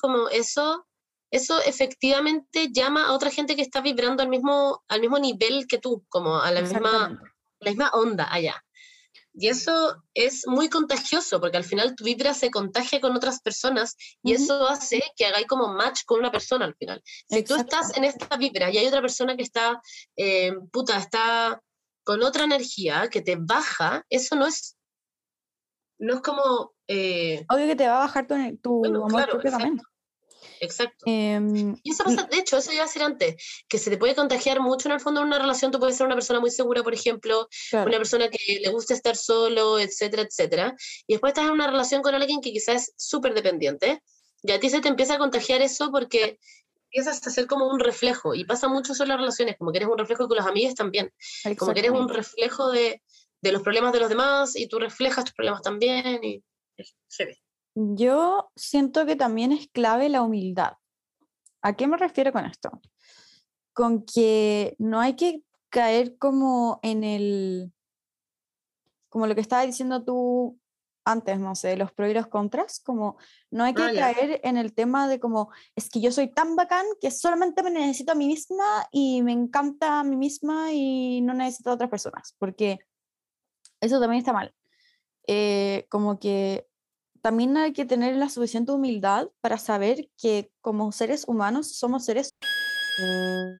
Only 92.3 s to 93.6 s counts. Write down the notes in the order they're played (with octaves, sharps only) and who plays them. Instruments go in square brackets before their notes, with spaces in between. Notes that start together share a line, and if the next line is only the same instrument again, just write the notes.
[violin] G#6
[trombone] F#3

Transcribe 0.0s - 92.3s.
Como eso, eso efectivamente llama a otra gente que está vibrando al mismo, al mismo nivel que tú, como a la misma. La misma onda allá. Y eso es muy contagioso, porque al final tu vibra se contagia con otras personas y eso hace que hagáis como match con una persona al final. Si tú estás en esta vibra y hay otra persona que está, eh, puta, está con otra energía que te baja, eso no es, no es como, eh, Obvio que te va a bajar tu, tu Bueno, amor claro, propio exacto. también. Exacto. Em, Y eso pasa, de hecho, eso iba a decir antes, que se te puede contagiar mucho en el fondo en una relación, tú puedes ser una persona muy segura, por ejemplo, claro. una persona que le gusta estar solo, etcétera, etcétera, y después estás en una relación con alguien que quizás es súper dependiente, y a ti se te empieza a contagiar eso porque empiezas a ser como un reflejo, y pasa mucho eso en las relaciones, como que eres un reflejo con los amigos también, como que eres un reflejo de, de los problemas de los demás, y tú reflejas tus problemas también, y es heavy. Yo siento que también es clave la humildad. ¿A qué me refiero con esto? Con que no hay que caer como en el, como lo que estaba diciendo tú antes, no sé, los pros y los contras, como no hay que Ah, caer en el tema de como, es que yo soy tan bacán que solamente me necesito a mí misma y me encanta a mí misma y no necesito a otras personas, porque eso también está mal. Eh, como que también hay que tener la suficiente humildad para saber que como seres humanos somos seres